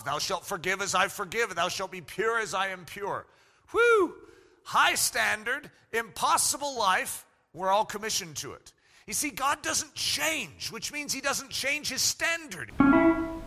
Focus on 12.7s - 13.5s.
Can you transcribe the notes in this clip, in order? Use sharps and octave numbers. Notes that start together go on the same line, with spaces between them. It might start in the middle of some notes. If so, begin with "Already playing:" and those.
C#4
E4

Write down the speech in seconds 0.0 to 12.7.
Thou shalt forgive as I forgive. Thou shalt be pure as I am pure. Whew! High standard, impossible life. We're all commissioned to it. You see, God doesn't change, which means He doesn't change His standard.